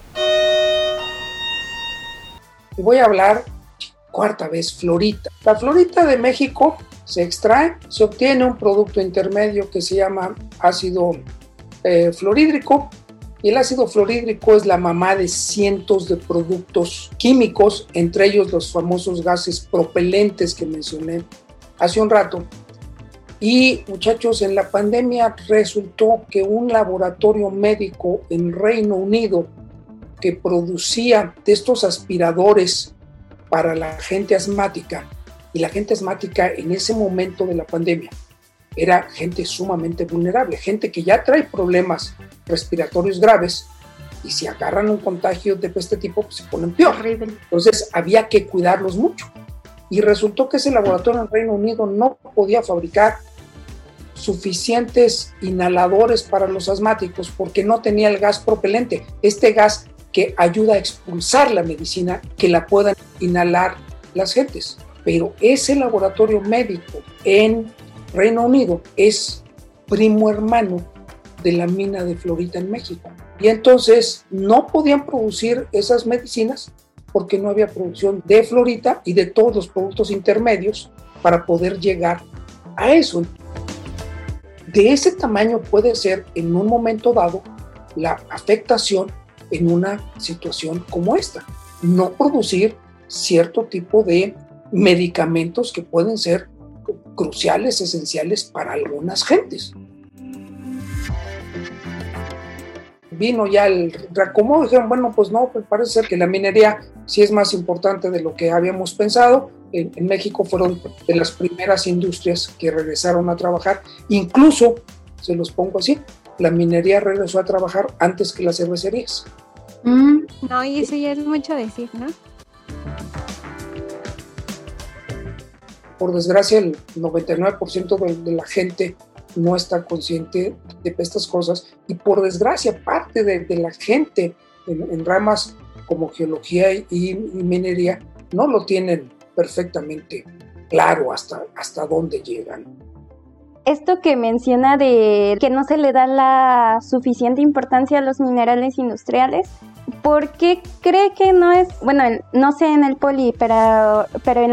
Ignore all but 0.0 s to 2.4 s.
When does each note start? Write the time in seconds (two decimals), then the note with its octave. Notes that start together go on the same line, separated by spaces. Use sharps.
0.16 F#4 D#5
0.99 A#5